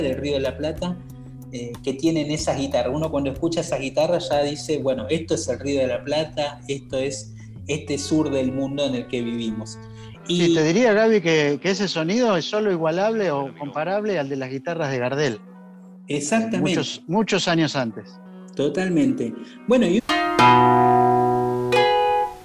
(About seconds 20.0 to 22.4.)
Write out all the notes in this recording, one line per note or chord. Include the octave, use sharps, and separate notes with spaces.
D#4 F4 C6
B2
G#4 B4